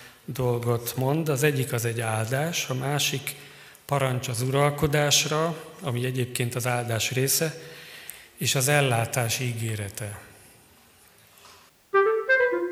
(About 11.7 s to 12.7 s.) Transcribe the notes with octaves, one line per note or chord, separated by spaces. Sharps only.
G4
A4
C5
B4
F4